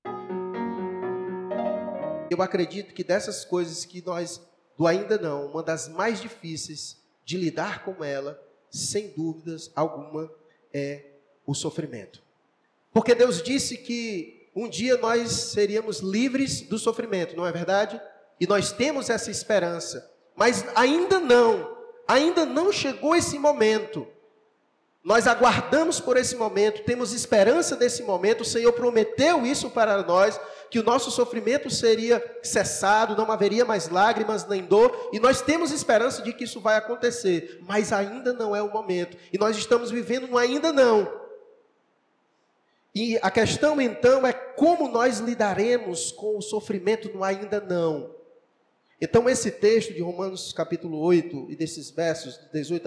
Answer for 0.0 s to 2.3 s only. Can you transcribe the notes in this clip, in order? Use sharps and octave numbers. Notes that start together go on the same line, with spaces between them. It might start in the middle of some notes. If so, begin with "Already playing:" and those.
B2 G#4
F#3
A#3
F#3
B2
F#3
A#3 D#5
F5
D#5
A#3
D#5
C#5
D#3 D#5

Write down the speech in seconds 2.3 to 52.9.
eu acredito que dessas coisas que nós do ainda não, uma das mais difíceis de lidar com ela, sem dúvidas alguma, é o sofrimento. Porque Deus disse que um dia nós seríamos livres do sofrimento, não é verdade? E nós temos essa esperança, mas ainda não, ainda não chegou esse momento. Nós aguardamos por esse momento, temos esperança desse momento. O Senhor prometeu isso para nós, que o nosso sofrimento seria cessado, não haveria mais lágrimas nem dor, e nós temos esperança de que isso vai acontecer, mas ainda não é o momento. E nós estamos vivendo no ainda não. E a questão então é como nós lidaremos com o sofrimento no ainda não. Então esse texto de Romanos capítulo 8 e desses versos de 18